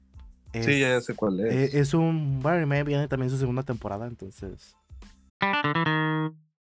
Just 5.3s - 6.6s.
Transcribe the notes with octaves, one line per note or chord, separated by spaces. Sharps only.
G3
D4
D3
E3
D#3